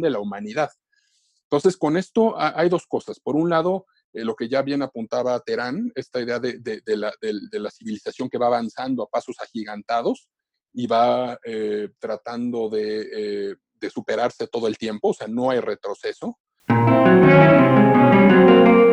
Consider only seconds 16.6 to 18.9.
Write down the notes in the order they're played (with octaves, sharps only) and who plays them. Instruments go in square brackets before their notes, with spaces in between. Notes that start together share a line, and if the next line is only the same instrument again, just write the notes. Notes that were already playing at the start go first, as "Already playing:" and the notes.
[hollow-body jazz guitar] A#2
[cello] C4 [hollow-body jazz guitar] E4
[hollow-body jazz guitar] F#3
[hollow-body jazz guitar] D#3 [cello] C#4
[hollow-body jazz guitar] E4
[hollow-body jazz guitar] C3 [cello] C4
[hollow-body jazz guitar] G#3
[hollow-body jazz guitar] B2 [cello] C#4
[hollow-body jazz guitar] G3
[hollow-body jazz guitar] F#3 [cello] C4
[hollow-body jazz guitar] A#3
A#3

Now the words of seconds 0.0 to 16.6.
de la humanidad. Entonces, con esto hay dos cosas. Por un lado, eh, lo que ya bien apuntaba Terán, esta idea de, de, la, de, la, civilización que va avanzando a pasos agigantados y va eh, tratando de, de superarse todo el tiempo, o sea, no hay retroceso